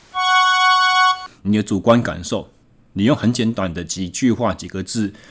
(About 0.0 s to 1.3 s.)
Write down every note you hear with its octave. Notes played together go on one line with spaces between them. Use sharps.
F#5 C#6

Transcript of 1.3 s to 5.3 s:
你的主观感受，你用很简短的几句话几个字